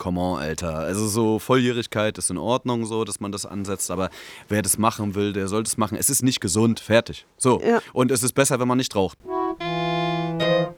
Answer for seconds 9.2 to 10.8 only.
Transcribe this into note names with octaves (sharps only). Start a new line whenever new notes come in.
E4 F#4
E3 F4
D#3 F3 C5 D#5